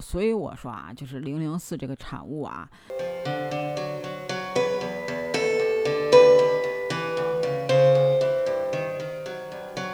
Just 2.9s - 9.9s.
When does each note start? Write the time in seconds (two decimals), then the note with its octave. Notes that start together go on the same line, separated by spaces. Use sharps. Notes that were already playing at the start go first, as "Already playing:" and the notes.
Already playing: G2 C5
2.99 F3
3.25 D3
3.51 D3
3.77 F#3
4.04 F#3
4.29 F#3
4.55 E2 B4
4.81 E2
5.08 E2
5.34 D#2 A4
5.59 D#2
5.85 D3
6.12 D#2 B4
6.39 D#2
6.64 D#2
6.90 E3
7.17 D2
7.43 C#3
7.69 C#3 C5
7.95 D2
8.21 E3
8.46 G2
8.73 D#3
9.00 D#3
9.26 F#3
9.52 G2
9.77 F#3